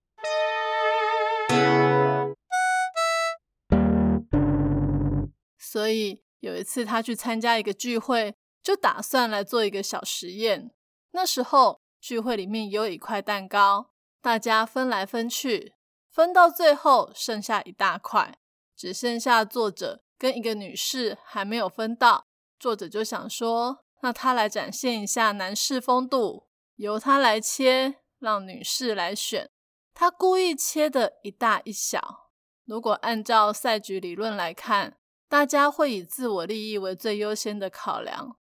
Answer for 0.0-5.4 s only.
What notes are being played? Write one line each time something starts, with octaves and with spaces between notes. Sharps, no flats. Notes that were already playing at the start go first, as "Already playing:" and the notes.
A4 D#5
C#3 B3 E4 G#4 B4 E6
F#5
E5
D#2 G3 A#3
G1 C#3 D4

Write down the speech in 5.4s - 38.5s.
所以有一次他去参加一个聚会，就打算来做一个小实验。那时候聚会里面有一块蛋糕，大家分来分去，分到最后剩下一大块，只剩下作者跟一个女士还没有分到。作者就想说，那他来展现一下男士风度，由他来切，让女士来选。他故意切的一大一小。如果按照赛局理论来看，大家会以自我利益为最优先的考量，